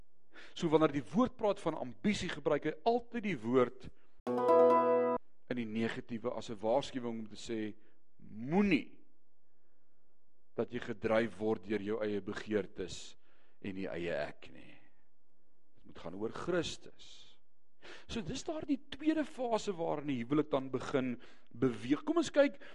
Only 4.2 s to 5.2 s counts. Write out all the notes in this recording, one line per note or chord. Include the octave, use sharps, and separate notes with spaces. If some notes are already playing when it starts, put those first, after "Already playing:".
B2
B3
E4
B3
E4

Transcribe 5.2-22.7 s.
in die negatiewe as 'n waarskuwing om te sê moenie dat jy gedryf word deur jou eie begeertes en die eie ek nie. Dit moet gaan oor Christus. So dis daardie tweede fase waarin die huwelik dan begin beweeg. Kom ons kyk